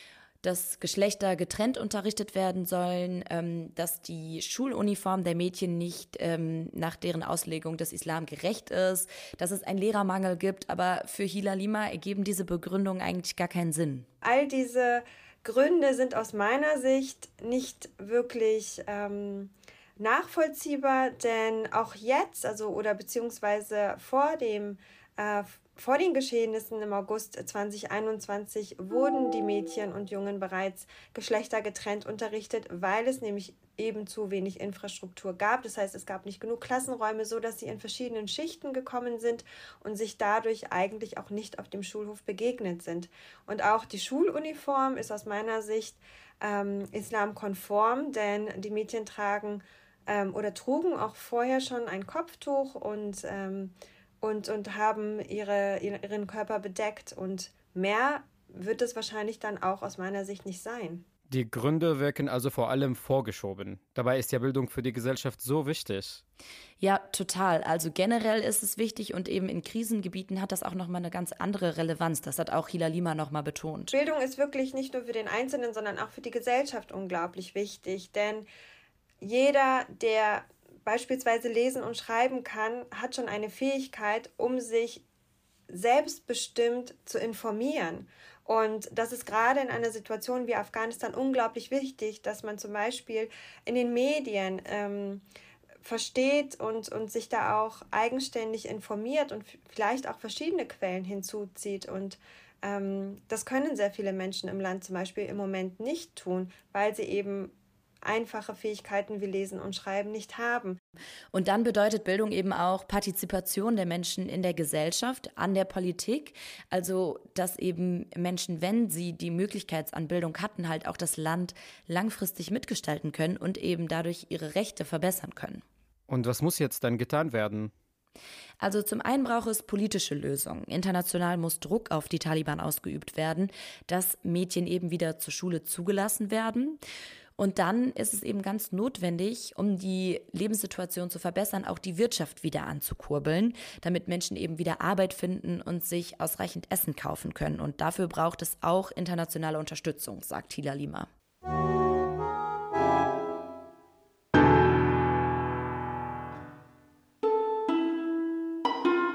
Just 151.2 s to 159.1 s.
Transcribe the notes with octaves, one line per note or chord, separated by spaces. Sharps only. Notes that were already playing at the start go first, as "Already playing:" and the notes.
D#2 F#4
G#4 A#4
F2 C#3 E4 G4 E5 G#5
E2 B2 D3 A4 G6
A4
E4
B5
F4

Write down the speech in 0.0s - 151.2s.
dass Geschlechter getrennt unterrichtet werden sollen, ähm, dass die Schuluniform der Mädchen nicht ähm, nach deren Auslegung des Islam gerecht ist, dass es einen Lehrermangel gibt. Aber für Hila Lima ergeben diese Begründungen eigentlich gar keinen Sinn. All diese Gründe sind aus meiner Sicht nicht wirklich ähm, nachvollziehbar, denn auch jetzt, also oder beziehungsweise vor dem äh, vor den Geschehnissen im August 2021 wurden die Mädchen und Jungen bereits geschlechtergetrennt unterrichtet, weil es nämlich eben zu wenig Infrastruktur gab. Das heißt, es gab nicht genug Klassenräume, so dass sie in verschiedenen Schichten gekommen sind und sich dadurch eigentlich auch nicht auf dem Schulhof begegnet sind. Und auch die Schuluniform ist aus meiner Sicht ähm, islamkonform, denn die Mädchen tragen ähm, oder trugen auch vorher schon ein Kopftuch und, ähm, und, und haben ihre, ihren Körper bedeckt. Und mehr wird es wahrscheinlich dann auch aus meiner Sicht nicht sein. Die Gründe wirken also vor allem vorgeschoben. Dabei ist ja Bildung für die Gesellschaft so wichtig. Ja, total. Also generell ist es wichtig und eben in Krisengebieten hat das auch nochmal eine ganz andere Relevanz. Das hat auch Hila Lima nochmal betont. Bildung ist wirklich nicht nur für den Einzelnen, sondern auch für die Gesellschaft unglaublich wichtig. Denn jeder, der beispielsweise lesen und schreiben kann, hat schon eine Fähigkeit, um sich selbstbestimmt zu informieren. Und das ist gerade in einer Situation wie Afghanistan unglaublich wichtig, dass man zum Beispiel in den Medien ähm, versteht und, und sich da auch eigenständig informiert und vielleicht auch verschiedene Quellen hinzuzieht. Und ähm, das können sehr viele Menschen im Land zum Beispiel im Moment nicht tun, weil sie eben einfache Fähigkeiten wie Lesen und Schreiben nicht haben. Und dann bedeutet Bildung eben auch Partizipation der Menschen in der Gesellschaft, an der Politik. Also, dass eben Menschen, wenn sie die Möglichkeit an Bildung hatten, halt auch das Land langfristig mitgestalten können und eben dadurch ihre Rechte verbessern können. Und was muss jetzt dann getan werden? Also zum einen braucht es politische Lösungen. International muss Druck auf die Taliban ausgeübt werden, dass Mädchen eben wieder zur Schule zugelassen werden. Und dann ist es eben ganz notwendig, um die Lebenssituation zu verbessern, auch die Wirtschaft wieder anzukurbeln, damit Menschen eben wieder Arbeit finden und sich ausreichend Essen kaufen können. Und dafür braucht es auch internationale Unterstützung, sagt Hila Lima.